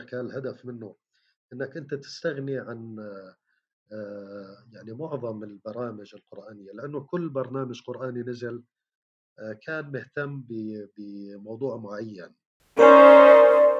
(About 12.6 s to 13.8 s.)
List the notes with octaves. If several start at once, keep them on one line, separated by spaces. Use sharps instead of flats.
C#4 D#4 A#4 C5 D5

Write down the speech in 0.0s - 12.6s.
كان الهدف منه أنك أنت تستغني عن يعني معظم البرامج القرآنية لأنه كل برنامج قرآني نزل كان مهتم بموضوع معين